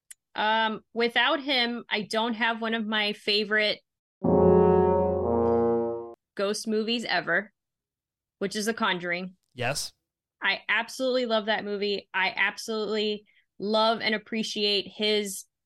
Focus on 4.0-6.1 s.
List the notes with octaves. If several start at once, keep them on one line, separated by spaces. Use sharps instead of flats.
F2 F#3 G#3
A#2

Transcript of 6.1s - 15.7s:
ghost movies ever, which is The Conjuring. yes, I absolutely love that movie. I absolutely love and appreciate his